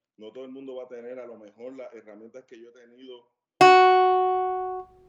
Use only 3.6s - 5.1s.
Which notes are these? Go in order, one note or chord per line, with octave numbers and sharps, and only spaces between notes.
F#4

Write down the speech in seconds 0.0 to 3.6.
No todo el mundo va a tener a lo mejor las herramientas que yo he tenido